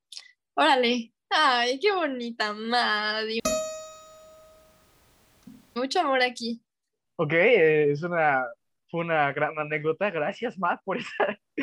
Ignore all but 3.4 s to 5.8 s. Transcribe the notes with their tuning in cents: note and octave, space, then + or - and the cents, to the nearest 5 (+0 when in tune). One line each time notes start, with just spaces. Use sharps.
D#5 +20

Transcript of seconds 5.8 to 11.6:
Mucho amor aquí. Ok, eh, es una, fue una gran anécdota. Gracias, Matt, por esa,